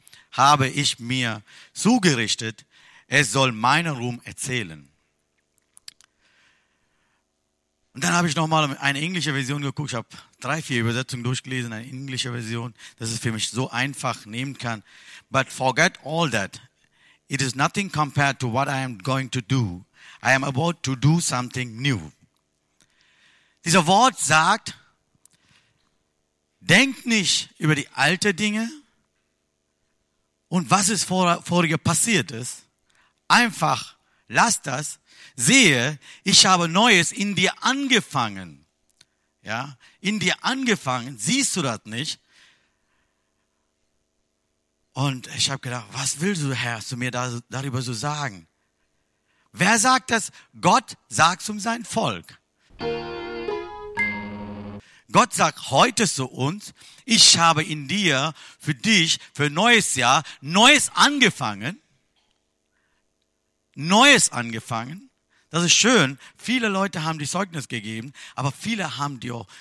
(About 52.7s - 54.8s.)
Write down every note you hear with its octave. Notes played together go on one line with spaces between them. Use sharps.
D#2 A#3 F4 A#4
G#4 B5
G2 G#3 A#5 G#6 C7